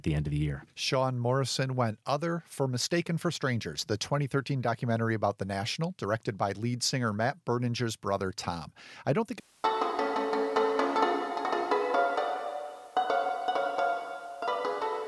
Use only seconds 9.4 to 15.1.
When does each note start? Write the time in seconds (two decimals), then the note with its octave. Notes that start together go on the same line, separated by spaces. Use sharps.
9.64 F#4 A4
9.81 F4 G#4
9.99 A3 C#4
10.16 A3 C#4
10.33 A3 C#4
10.56 A3 C#4
10.79 C#4 F4
10.96 A4
11.02 F4 G#4
11.37 G#4
11.45 F#4
11.52 F4 G#4
11.71 G#4 B4
11.94 C#5 F5
12.17 D5 F#5
12.97 F#5
13.10 C#5 F5
13.48 F#5
13.55 C#5 F5
13.78 C#5 F5
14.42 F5
14.48 B4 D5
14.65 G#4 B4
14.81 F#4 A4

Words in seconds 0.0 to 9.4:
the end of the year. Sean Morrison went other for Mistaken for Strangers, the 2013 documentary about the National, directed by lead singer Matt Berninger's brother Tom. I don't think